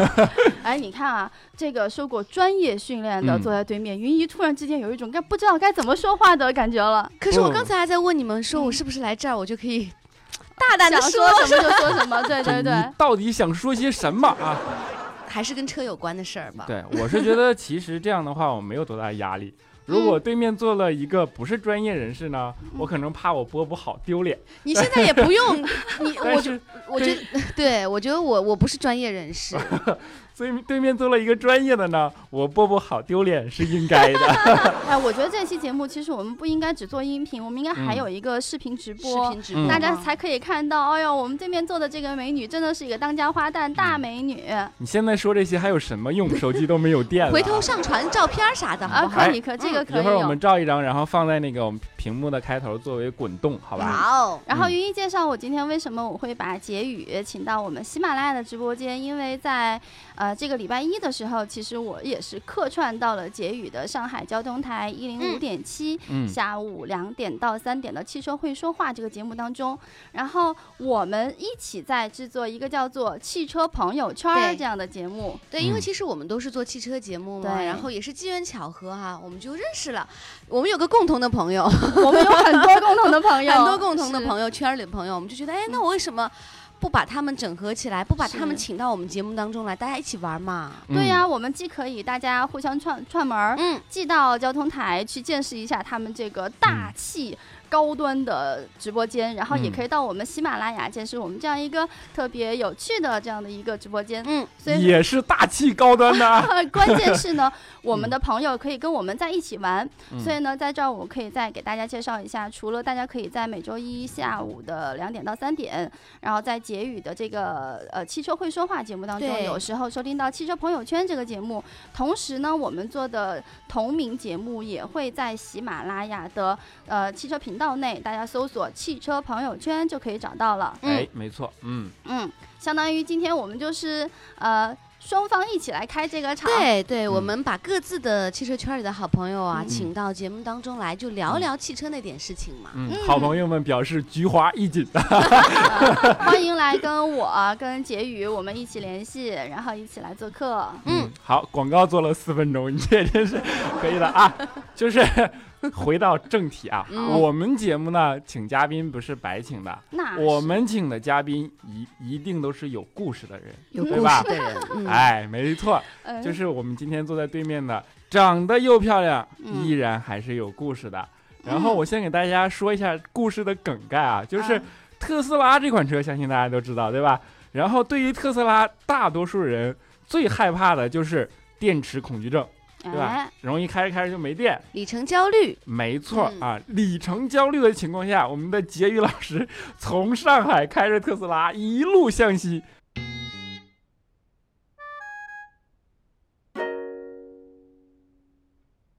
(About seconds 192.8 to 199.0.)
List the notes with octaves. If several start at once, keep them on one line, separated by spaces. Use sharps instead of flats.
E2 B2 A#3 G#4
G2
D5
G#5
G#5
C#4 F#4 A#4 D#5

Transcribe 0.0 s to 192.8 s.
哎，你看啊，这个受过专业训练的坐在对面，云姨突然之间有一种该不知道该怎么说话的感觉了。可是我刚才还在问你们，说我是不是来这儿，我就可以。大胆的说什么就说什么，对对对。到底想说些什么啊？还是跟车有关的事儿吧。对，我是觉得其实这样的话，我没有多大压力。如果对面坐了一个不是专业人士呢，我可能怕我播不好丢脸。你现在也不用，你我就我觉得，对我觉得我我不是专业人士。所以对面做了一个专业的呢，我播不好丢脸是应该的。哎，我觉得这期节目其实我们不应该只做音频，我们应该还有一个视频直播，视频直播，大家才可以看到。哎呦，我们对面坐的这个美女真的是一个当家花旦大美女。你现在说这些还有什么用？手机都没有电了。回头上传照片啥的啊，可以可这个可以。一会儿我们照一张，然后放在那个我们屏幕的开头作为滚动，好吧？好。然后云一介绍我今天为什么我会把杰宇请到我们喜马拉雅的直播间，因为在呃这个礼拜一的。的时候，其实我也是客串到了杰宇的上海交通台一零五点七，下午两点到三点的汽车会说话这个节目当中，然后我们一起在制作一个叫做汽车朋友圈这样的节目。对，因为其实我们都是做汽车节目嘛，然后也是机缘巧合哈，我们就认识了。我们有个共同的朋友，我们有很多共同的朋友，很多共同的朋友圈里的朋友，我们就觉得，哎，那我为什么？不把他们整合起来，不把他们请到我们节目当中来，大家一起玩嘛？对呀，我们既可以大家互相串串门儿，嗯，既到交通台去见识一下他们这个大气。高端的直播间，然后也可以到我们喜马拉雅见识我们这样一个特别有趣的这样的一个直播间。嗯，所以也是大气高端的。关键是呢，我们的朋友可以跟我们在一起玩。所以呢，在这儿我可以再给大家介绍一下，除了大家可以在每周一下午的两点到三点，然后在杰宇的这个呃汽车会说话节目当中，有时候收听到汽车朋友圈这个节目。同时呢，我们做的同名节目也会在喜马拉雅的呃汽车频。道内，大家搜索“汽车朋友圈”就可以找到了。哎，没错，嗯嗯，相当于今天我们就是呃双方一起来开这个场。对对，我们把各自的汽车圈里的好朋友啊，请到节目当中来，就聊聊汽车那点事情嘛。嗯，好朋友们表示菊花一紧，欢迎来跟我跟杰宇我们一起联系，然后一起来做客。嗯，好，广告做了四分钟，你这真是可以了啊，就是。回到正题啊，我们节目呢，请嘉宾不是白请的，我们请的嘉宾一一定都是有故事的人，有故事的人，哎，没错，就是我们今天坐在对面的，长得又漂亮，依然还是有故事的。然后我先给大家说一下故事的梗概啊，就是特斯拉这款车，相信大家都知道，对吧？然后对于特斯拉，大多数人最害怕的就是电池恐惧症。对吧？容易开着开着就没电，里程焦虑。没错啊，里程焦虑的情况下，我们的杰宇老师从上海开着特斯拉一路向西，